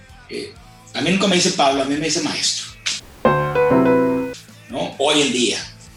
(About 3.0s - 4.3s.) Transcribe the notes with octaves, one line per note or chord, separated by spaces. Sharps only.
D2 C5
B4
C3 F#3 C4 E4
B4